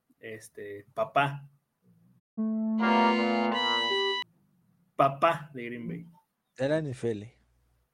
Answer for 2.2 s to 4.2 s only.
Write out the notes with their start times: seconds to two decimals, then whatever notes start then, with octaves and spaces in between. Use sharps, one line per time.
2.37 A3
2.81 F#3 G3 A#3 B3 F4
3.16 A#2
3.54 B5
3.90 G4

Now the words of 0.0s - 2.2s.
este papá.